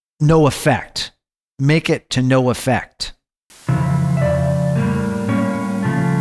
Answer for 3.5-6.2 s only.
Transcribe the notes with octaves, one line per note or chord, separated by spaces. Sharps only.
F2 C#3 E3
E5
F2 C#3 D5
A2 G3 A#3
A2 G3 A#3 C#4 C#5
C#3 F3 A3